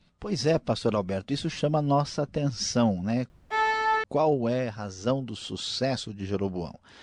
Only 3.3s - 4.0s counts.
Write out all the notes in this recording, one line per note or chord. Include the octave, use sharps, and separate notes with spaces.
A4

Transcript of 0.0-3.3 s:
Pois é, pastor Alberto, isso chama nossa atenção, né?